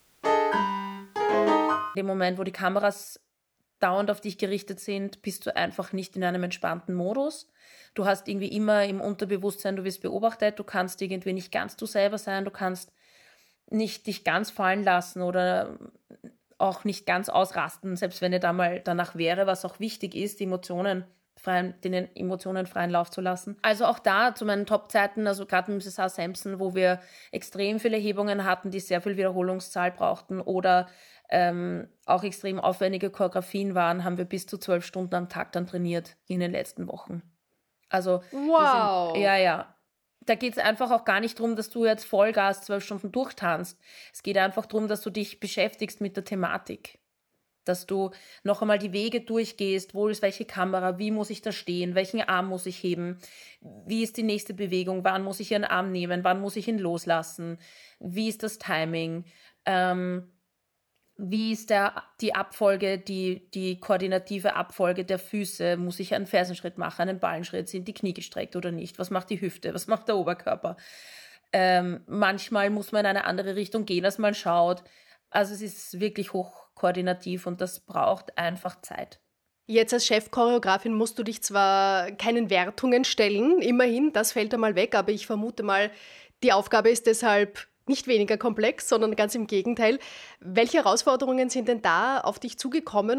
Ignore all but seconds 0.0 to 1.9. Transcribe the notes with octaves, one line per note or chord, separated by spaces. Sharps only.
D4 G#4 A4 D#5
G3 A#5 B5 F#6 G6
G#4 A#4
G#3 E4 C5
D#4 G4 A4 D#5 A#5
C6 D#6 F#6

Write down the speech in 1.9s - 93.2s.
dem Moment, wo die Kameras dauernd auf dich gerichtet sind, bist du einfach nicht in einem entspannten Modus. Du hast irgendwie immer im Unterbewusstsein, du wirst beobachtet, du kannst irgendwie nicht ganz du selber sein, du kannst nicht dich ganz fallen lassen oder auch nicht ganz ausrasten, selbst wenn er da mal danach wäre, was auch wichtig ist, die Emotionen freien, den Emotionen freien Lauf zu lassen. Also auch da zu meinen Top-Zeiten, also gerade mit Cesar Sampson, wo wir extrem viele Hebungen hatten, die sehr viel Wiederholungszahl brauchten oder ähm, auch extrem aufwendige Choreografien waren, haben wir bis zu zwölf Stunden am Tag dann trainiert in den letzten Wochen. Also wow. Sind, ja, ja da geht es einfach auch gar nicht darum, dass du jetzt Vollgas zwölf Stunden durchtanzt. Es geht einfach darum, dass du dich beschäftigst mit der Thematik. Dass du noch einmal die Wege durchgehst, wo ist welche Kamera, wie muss ich da stehen, welchen Arm muss ich heben, wie ist die nächste Bewegung, wann muss ich ihren Arm nehmen, wann muss ich ihn loslassen, wie ist das Timing. Ähm, wie ist der, die Abfolge, die, die koordinative Abfolge der Füße? Muss ich einen Fersenschritt machen, einen Ballenschritt? Sind die Knie gestreckt oder nicht? Was macht die Hüfte? Was macht der Oberkörper? Ähm, manchmal muss man in eine andere Richtung gehen, als man schaut. Also es ist wirklich hochkoordinativ und das braucht einfach Zeit. Jetzt als Chefchoreografin musst du dich zwar keinen Wertungen stellen, immerhin, das fällt einmal weg, aber ich vermute mal, die Aufgabe ist deshalb nicht weniger komplex, sondern ganz im Gegenteil. Welche Herausforderungen sind denn da auf dich zugekommen